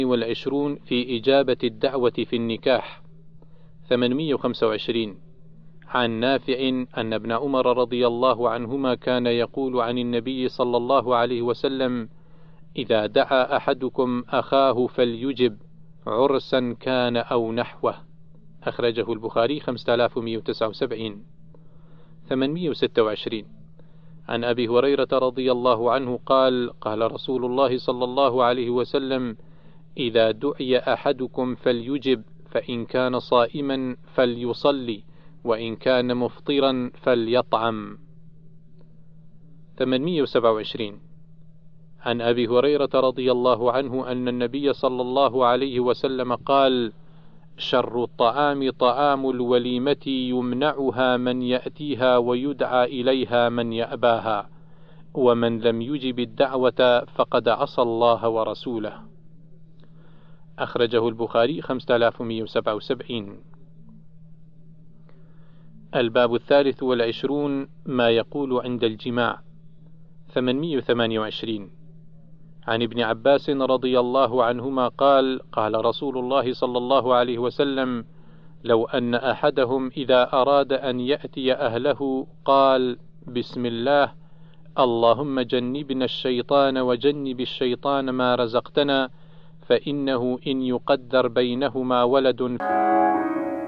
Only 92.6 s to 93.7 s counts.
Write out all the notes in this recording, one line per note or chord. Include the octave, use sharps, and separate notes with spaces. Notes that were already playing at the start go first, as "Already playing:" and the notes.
Already playing: G#3 C#4 G#4 C#5 F#5
E4
E4
D#4
C#4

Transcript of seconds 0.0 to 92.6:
والعشرون في إجابة الدعوة في النكاح. 825 عن نافع أن ابن عمر رضي الله عنهما كان يقول عن النبي صلى الله عليه وسلم إذا دعا أحدكم أخاه فليجب عرسا كان أو نحوه. أخرجه البخاري 5179 826 عن أبي هريرة رضي الله عنه قال قال رسول الله صلى الله عليه وسلم إذا دعي أحدكم فليجب فإن كان صائما فليصلي وإن كان مفطرا فليطعم. 827 عن أبي هريرة رضي الله عنه أن النبي صلى الله عليه وسلم قال: شر الطعام طعام الوليمة يمنعها من يأتيها ويدعى إليها من يأباها، ومن لم يجب الدعوة فقد عصى الله ورسوله. أخرجه البخاري 5177 الباب الثالث والعشرون ما يقول عند الجماع. 828 عن ابن عباس رضي الله عنهما قال قال رسول الله صلى الله عليه وسلم لو أن أحدهم إذا أراد أن يأتي أهله قال بسم الله اللهم جنبنا الشيطان وجنب الشيطان ما رزقتنا فإنه إن يقدر بينهما ولد